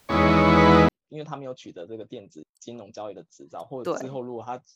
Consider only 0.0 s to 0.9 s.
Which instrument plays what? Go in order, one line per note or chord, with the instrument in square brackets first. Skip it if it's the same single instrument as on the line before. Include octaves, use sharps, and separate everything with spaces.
[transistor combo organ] E2 D#3 G#3 B3 E4 C#5
B4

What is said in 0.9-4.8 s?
因为他没有取得这个电子金融交易的执照，或者之后如果他